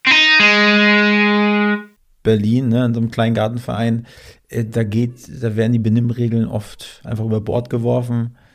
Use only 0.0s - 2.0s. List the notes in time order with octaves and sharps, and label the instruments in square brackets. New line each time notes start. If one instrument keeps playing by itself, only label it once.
[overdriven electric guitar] C4
D#4
G#3